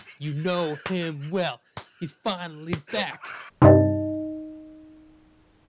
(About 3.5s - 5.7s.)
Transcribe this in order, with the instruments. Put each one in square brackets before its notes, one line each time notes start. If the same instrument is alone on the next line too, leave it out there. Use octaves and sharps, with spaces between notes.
[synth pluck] G2 C3 [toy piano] D#4 D#5